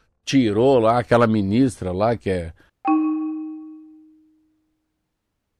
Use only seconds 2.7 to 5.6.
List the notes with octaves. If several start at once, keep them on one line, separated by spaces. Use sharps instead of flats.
D#4 G5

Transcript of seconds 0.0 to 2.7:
tirou lá aquela ministra lá, que é